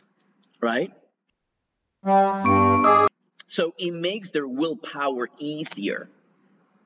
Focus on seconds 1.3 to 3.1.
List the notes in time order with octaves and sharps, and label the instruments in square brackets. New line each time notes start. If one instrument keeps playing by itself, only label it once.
[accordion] G3
[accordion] G2 [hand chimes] B3 C#6 D7
[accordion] G#4 [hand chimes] D#5 D6 E6